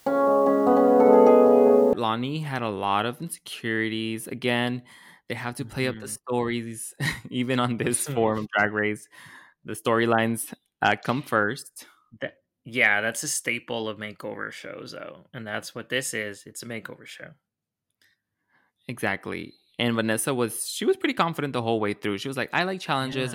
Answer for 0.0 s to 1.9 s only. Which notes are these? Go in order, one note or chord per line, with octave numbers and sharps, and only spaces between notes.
C#3 C#4
G#3
G#3 C#4
C#3 B3
C#4
C#3
A4
G#3
G#4
G#3 G#4
C#3
A3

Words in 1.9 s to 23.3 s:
Loni had a lot of insecurities. Again, they have to play up the Mhm. stories, even on this form of Drag Race. The storylines uh, come first. That yeah, that's a staple of makeover shows though. And that's what this is. It's a makeover show. Exactly. And Vanessa was she was pretty confident the whole way through. She was like, I like challenges